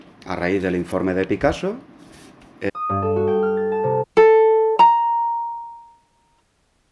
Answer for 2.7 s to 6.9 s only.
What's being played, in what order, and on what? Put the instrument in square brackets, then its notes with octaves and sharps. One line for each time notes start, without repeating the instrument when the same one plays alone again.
[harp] D#6
G2
A4
F#4
G5
F6
A6
A5
C3
[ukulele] A4
A#5